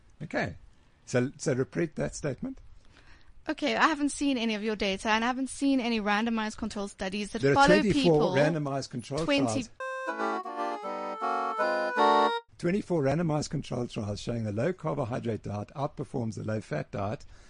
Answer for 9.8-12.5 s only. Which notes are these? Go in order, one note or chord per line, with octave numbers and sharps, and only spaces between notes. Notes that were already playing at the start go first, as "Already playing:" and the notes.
Already playing: C5
A3 C#4 E4 B4
G4
F#4
A#3 D4 F4 F#4
G4
G#4
G3 B3 D#4 A4
A#3 C#4 F#4
G#3 C4 F4 B4
A3 D4 F#4 A#4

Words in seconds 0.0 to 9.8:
Okay, so so repeat that statement. Okay, I haven't seen any of your data and I haven't seen any randomized control studies that There are follow 24 people. randomized control 20 trials.